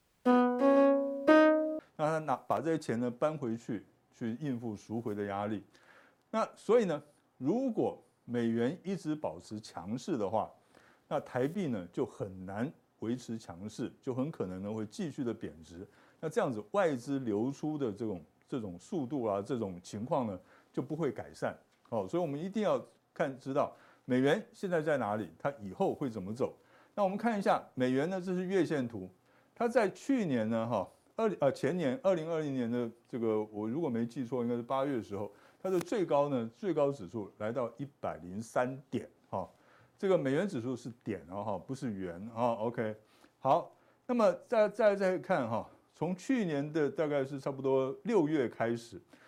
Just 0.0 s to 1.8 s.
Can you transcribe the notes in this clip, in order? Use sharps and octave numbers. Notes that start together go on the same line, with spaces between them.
B3
C#4
D#4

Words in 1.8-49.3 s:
那他拿把这些钱呢搬回去，去应付赎回的压力。那所以呢，如果美元一直保持强势的话，那台币呢就很难维持强势，就很可能呢会继续的贬值。那这样子外资流出的这种这种速度啊，这种情况呢？就不会改善，哦，所以我们一定要看知道美元现在在哪里，它以后会怎么走。那我们看一下美元呢，这是月线图，它在去年呢，哈，二呃前年二零二零年的这个，我如果没记错，应该是八月的时候，它的最高呢，最高指数来到一百零三点，哈，这个美元指数是点啊，哈，不是元啊，OK，好，那么再再再看哈，从去年的大概是差不多六月开始。